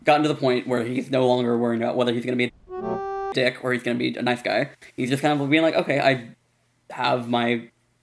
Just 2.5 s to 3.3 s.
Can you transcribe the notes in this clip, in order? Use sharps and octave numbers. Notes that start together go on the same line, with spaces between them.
F#4
B2 F#3 A3 G4